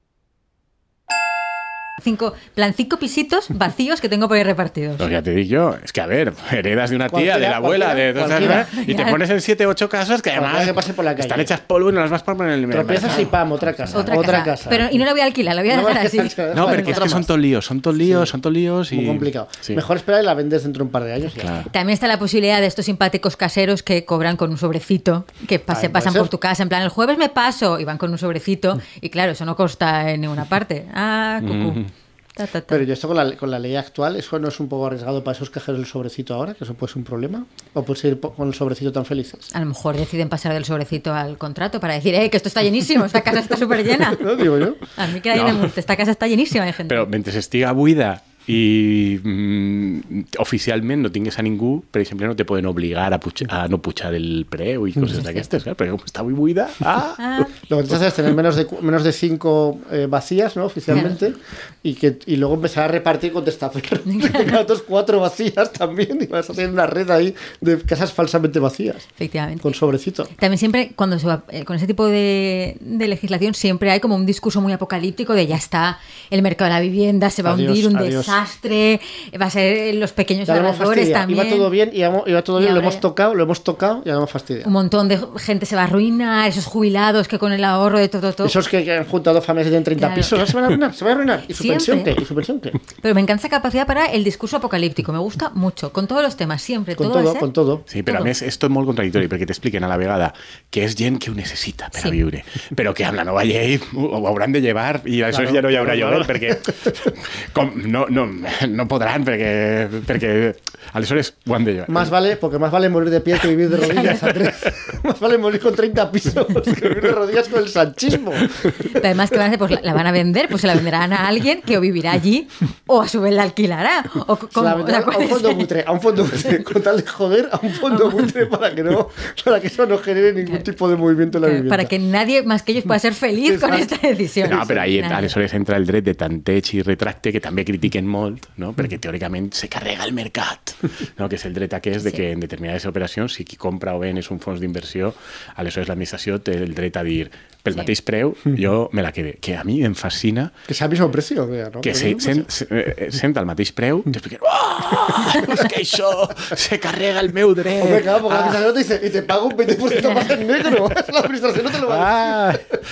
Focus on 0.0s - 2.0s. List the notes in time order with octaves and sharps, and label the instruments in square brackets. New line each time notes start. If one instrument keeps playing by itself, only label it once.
[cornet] F5 [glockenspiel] A5 G#6 E7